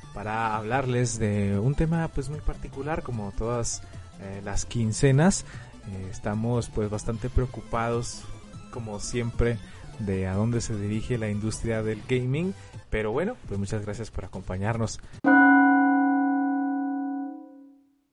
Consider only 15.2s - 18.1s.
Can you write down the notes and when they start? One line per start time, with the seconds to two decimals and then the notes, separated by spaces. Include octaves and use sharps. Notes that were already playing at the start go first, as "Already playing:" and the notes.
15.24 C#4 D#4 C5 F#5 B5 F#6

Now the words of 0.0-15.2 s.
para hablarles de un tema pues muy particular como todas eh, las quincenas. Eh, estamos pues bastante preocupados como siempre de a dónde se dirige la industria del gaming. Pero bueno, pues muchas gracias por acompañarnos